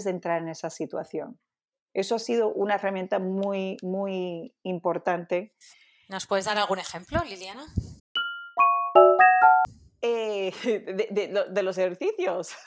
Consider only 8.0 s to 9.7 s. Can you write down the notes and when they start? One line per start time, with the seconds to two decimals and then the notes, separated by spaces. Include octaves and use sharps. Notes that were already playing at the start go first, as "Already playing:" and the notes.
8.15 F6 F#7
8.57 F5 B5 C#6 D#7
8.95 F#4 D5 E5 G#5 E6 F7
9.19 F#5 D#6 G#6 A#6 E7
9.42 F#5 A5 F6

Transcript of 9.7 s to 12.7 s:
Eh, de, los ejercicios.